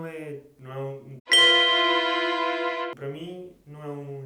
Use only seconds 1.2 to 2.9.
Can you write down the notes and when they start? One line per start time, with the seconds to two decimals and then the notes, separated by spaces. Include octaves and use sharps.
1.32 E4 F4 B4 B6 G7